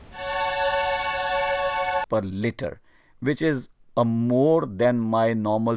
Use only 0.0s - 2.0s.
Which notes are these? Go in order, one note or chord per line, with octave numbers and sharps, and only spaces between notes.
C#5 F#5 A5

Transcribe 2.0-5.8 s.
per liter, which is a more than my normal